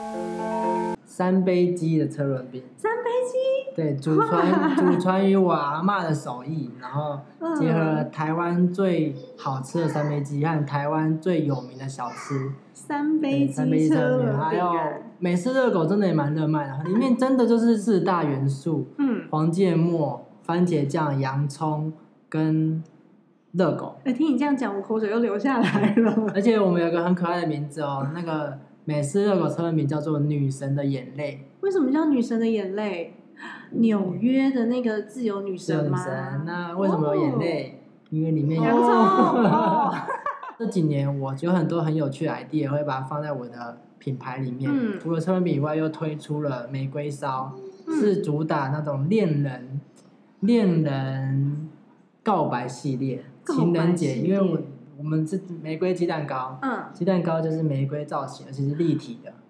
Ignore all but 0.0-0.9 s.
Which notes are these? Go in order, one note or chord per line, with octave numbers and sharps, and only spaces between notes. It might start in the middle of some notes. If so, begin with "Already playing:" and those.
Already playing: A3 G#5
F3
A3 A5
A#5
A5
F3 A#5
A5